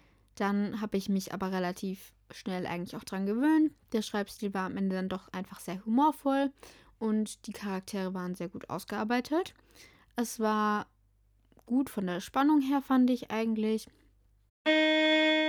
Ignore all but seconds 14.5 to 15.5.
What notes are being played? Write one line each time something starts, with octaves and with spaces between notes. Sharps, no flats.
D#4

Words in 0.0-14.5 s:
dann habe ich mich aber relativ schnell eigentlich auch dran gewöhnt. Der Schreibstil war am Ende dann doch einfach sehr humorvoll und die Charaktere waren sehr gut ausgearbeitet. Es war gut von der Spannung her, fand ich eigentlich.